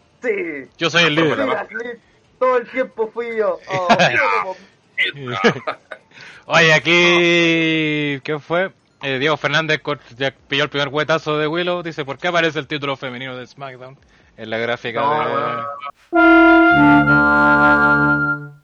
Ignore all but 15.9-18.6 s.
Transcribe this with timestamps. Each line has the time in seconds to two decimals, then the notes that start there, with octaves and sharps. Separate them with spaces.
16.14 E4 F5
16.74 D2 D4
17.06 D3 F6